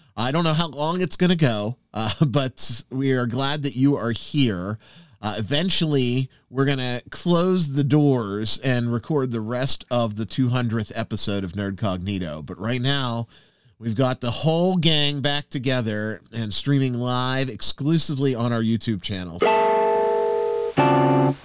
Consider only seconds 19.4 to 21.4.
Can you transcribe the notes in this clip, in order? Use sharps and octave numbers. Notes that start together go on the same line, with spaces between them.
G#4 A#4 C5 E5 A5
C#3 C4 F4 F#4 D5 A5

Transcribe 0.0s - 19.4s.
I don't know how long it's going to go, uh, but we are glad that you are here. Uh, eventually, we're going to close the doors and record the rest of the 200th episode of Nerdcognito. But right now, we've got the whole gang back together and streaming live exclusively on our YouTube channel.